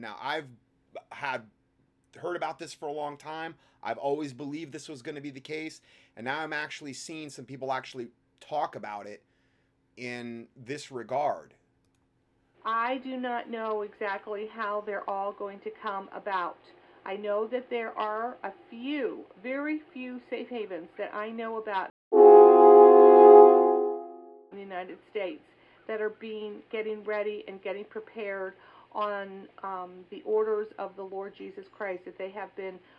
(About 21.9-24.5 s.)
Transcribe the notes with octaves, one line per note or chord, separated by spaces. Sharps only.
C4 F4 F#4 G#4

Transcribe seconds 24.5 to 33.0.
in the United States that are being getting ready and getting prepared on um, the orders of the Lord Jesus Christ, that they have been